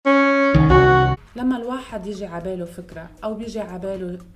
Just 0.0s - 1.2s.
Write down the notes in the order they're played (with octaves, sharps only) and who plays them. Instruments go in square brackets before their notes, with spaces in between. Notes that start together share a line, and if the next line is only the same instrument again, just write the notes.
[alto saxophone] C#4
[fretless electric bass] C2 D#3
[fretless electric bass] C2 [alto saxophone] F#4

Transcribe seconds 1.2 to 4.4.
لما الواحد يجي عباله فكرة أو بيجي عباله